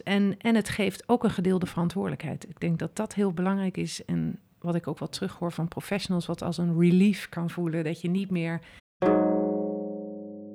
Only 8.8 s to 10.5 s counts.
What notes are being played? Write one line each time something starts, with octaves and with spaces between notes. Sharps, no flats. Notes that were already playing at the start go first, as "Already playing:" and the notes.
G#2 F#3